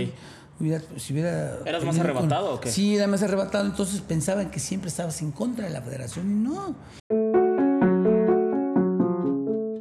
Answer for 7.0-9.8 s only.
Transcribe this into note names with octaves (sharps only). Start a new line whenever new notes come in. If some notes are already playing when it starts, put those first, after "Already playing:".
A3
F#4
C#4
F#3
A3
F#4
C#4
F#3
F3
C#3
A3